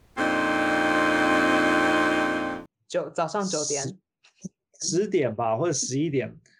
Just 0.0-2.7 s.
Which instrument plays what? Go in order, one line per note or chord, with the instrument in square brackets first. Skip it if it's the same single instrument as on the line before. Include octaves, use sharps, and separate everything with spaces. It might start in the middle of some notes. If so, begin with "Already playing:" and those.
[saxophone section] F2 A#2 C4 D4 D#4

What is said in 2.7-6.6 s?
九早上九点，十点吧，或者十一点。